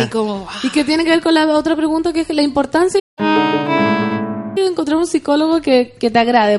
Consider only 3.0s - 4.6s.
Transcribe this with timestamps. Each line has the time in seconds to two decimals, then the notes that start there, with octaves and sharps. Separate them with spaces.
3.19 G#3 D#4
3.36 D3
3.53 D3
3.69 C#3 E4
3.78 G#2
3.85 A2
4.02 A2